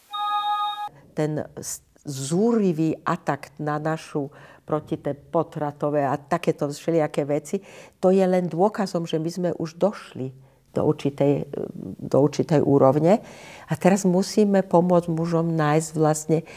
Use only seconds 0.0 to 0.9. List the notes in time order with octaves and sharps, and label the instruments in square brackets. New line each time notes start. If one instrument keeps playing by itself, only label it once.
[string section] G#5 [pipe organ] D#6